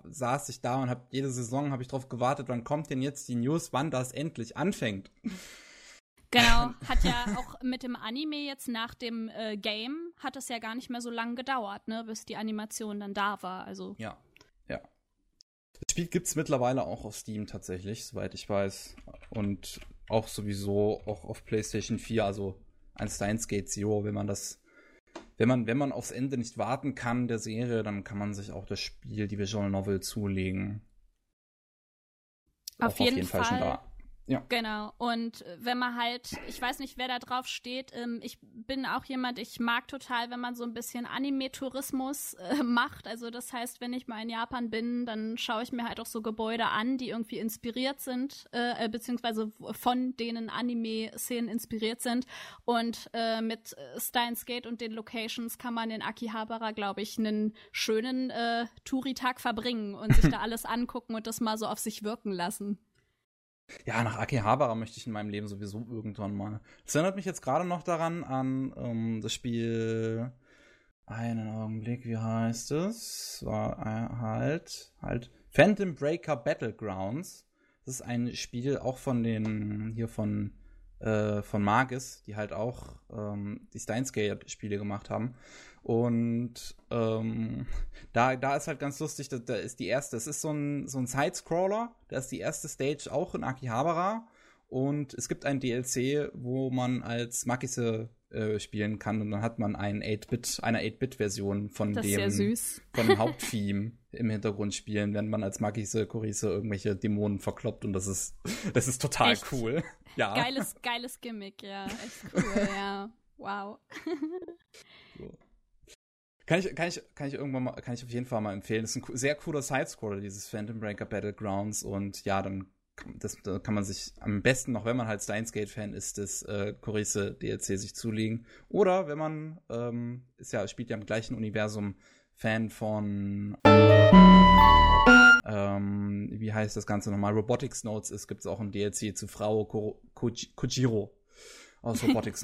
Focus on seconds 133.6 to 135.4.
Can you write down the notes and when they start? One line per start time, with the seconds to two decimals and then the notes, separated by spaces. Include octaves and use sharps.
133.65 G#2 D4 A4
133.88 D#5
134.12 D#1 F#3 B5
134.58 A5 C#6
135.06 B3 F6